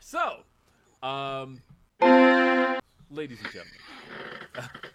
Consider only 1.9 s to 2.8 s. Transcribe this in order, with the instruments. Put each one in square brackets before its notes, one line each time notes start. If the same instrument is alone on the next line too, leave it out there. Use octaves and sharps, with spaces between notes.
[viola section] C4 [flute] F4 [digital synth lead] C5 [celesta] A5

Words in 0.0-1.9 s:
So, um,